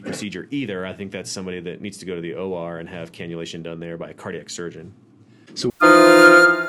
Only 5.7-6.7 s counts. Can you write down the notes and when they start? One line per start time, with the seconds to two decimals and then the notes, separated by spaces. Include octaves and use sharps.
5.82 E3 F3 D#4 F4 D#6 F6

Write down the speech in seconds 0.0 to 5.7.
procedure either. I think that's somebody that needs to go to the OR and have cannulation done there by a cardiac surgeon. So,